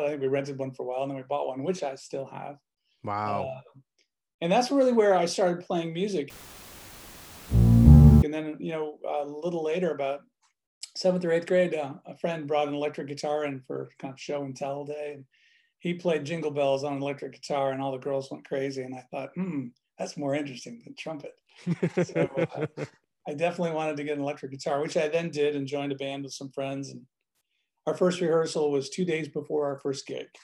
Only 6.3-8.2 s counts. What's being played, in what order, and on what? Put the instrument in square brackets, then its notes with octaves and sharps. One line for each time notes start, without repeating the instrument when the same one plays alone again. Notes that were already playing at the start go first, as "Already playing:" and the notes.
[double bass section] A#1
D2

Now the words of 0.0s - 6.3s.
I think we rented one for a while, and then we bought one, which I still have. Wow. And that's really where I started playing music.